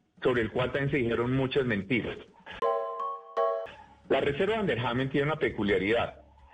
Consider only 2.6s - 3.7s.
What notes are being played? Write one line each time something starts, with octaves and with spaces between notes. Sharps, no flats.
A#4 C#5 E5 G5 C6
C#6
A#4 C#5 E5 G5 C#6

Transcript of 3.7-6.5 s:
La reserva Vanderhamen tiene una peculiaridad.